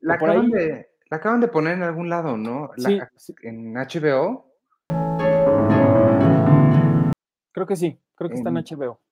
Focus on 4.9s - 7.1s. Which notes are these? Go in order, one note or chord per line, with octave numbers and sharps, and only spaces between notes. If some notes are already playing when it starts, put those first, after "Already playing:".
Already playing: E3 A3 C#4
A3 D4 G#4 C#5
G#2
A2
G#2 B2 A3 D4 G#4 C#5
G#2
A2
A2
A2 C#3 E3 B3 F#4
B2 D3
E3 B3 F#4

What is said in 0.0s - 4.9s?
La acaban, de, la acaban de poner en algún lado, ¿no? sí, ¿En HBO?